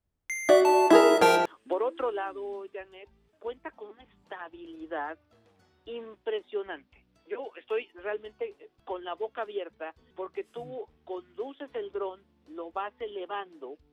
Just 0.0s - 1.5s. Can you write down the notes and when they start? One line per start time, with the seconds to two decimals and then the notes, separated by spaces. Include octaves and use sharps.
0.30 C7
0.49 F#4 D5 E5
0.65 A5
0.90 E4 G#4 A#4 E5
1.21 F3 G4 A#4 G5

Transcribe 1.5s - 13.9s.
Por otro lado, Janet, cuenta con una estabilidad impresionante. Yo estoy realmente con la boca abierta porque tú conduces el dron, lo vas elevando